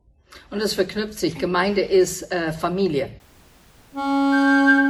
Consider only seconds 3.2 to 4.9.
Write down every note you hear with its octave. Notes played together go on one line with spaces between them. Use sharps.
C#4
G6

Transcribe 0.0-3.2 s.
Und es verknüpft sich. Gemeinde ist äh, Familie.